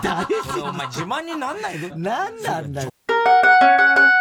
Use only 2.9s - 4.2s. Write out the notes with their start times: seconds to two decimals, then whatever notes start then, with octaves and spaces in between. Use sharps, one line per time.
3.09 A#4
3.26 F#5
3.43 F#5
3.61 C#4
3.79 F#5
3.96 F#5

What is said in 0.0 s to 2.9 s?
誰それお前自慢になんないで。なんなんだよ。